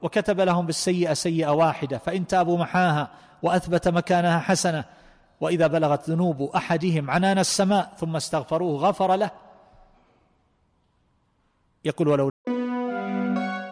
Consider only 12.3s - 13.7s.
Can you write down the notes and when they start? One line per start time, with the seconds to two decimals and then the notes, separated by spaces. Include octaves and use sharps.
12.47 B3 B4
12.87 G3 F5
13.36 C#5 F#5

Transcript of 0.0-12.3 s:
وكتب لهم بالسيئة سيئة واحدة فإن تابوا محاها وأثبت مكانها حسنة. وإذا بلغت ذنوب أحدهم عنان السماء ثم استغفروه غفر له. يقول ولو